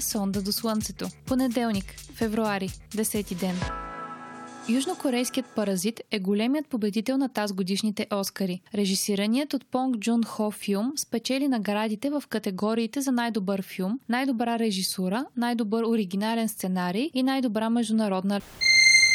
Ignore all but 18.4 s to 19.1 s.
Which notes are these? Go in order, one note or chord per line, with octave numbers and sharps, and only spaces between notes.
C7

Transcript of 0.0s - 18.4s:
сонда до слънцето. Понеделник, февруари, 10 ден. Южнокорейският паразит е големият победител на тази годишните Оскари. Режисираният от Понг Джун Хо филм спечели наградите в категориите за най-добър филм, най-добра режисура, най-добър оригинален сценарий и най-добра международна